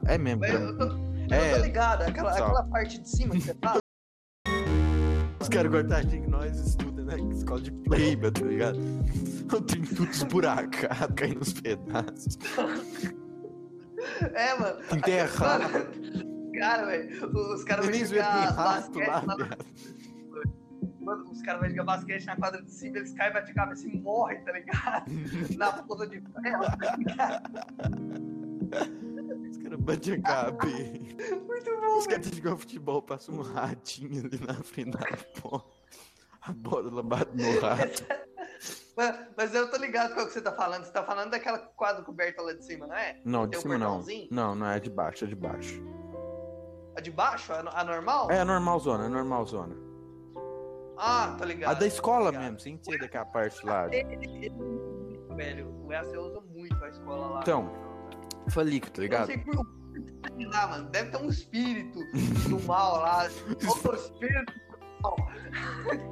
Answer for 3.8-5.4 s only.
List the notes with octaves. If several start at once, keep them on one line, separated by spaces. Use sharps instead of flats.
D2 G3 C#6 A#6
D#2 D#3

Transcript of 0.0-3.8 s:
É mesmo. Mas cara. eu tô, eu É, tô ligado, aquela, só. aquela parte de cima que você fala.